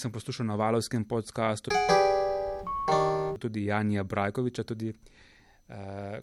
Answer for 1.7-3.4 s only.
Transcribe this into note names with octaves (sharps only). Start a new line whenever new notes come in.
G#4 F#5 D7
G4 G#4 B4 D5
C#6
D#3 D4 G4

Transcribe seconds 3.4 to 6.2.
tudi Janja Brajkoviča, tudi uh,